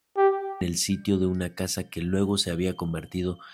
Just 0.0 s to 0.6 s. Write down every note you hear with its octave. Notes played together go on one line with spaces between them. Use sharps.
G4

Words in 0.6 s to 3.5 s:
el sitio de una casa que luego se había convertido